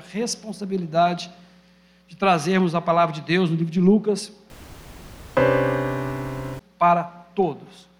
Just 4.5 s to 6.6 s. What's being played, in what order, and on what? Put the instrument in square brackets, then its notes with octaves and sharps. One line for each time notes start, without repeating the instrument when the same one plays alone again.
[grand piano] C3 C#4 D4 B4 C5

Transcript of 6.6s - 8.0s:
para todos.